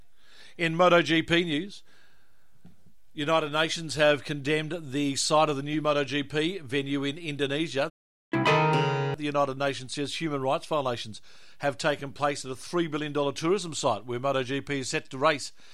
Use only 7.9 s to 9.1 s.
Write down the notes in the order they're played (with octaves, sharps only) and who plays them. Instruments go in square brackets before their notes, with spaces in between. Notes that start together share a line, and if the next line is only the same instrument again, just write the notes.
[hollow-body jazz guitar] C2 E4
[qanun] D#3 A#4 G5 [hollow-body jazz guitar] A4 D#5 B5
[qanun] C#3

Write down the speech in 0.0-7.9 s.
In MotoGP news, United Nations have condemned the site of the new MotoGP venue in Indonesia.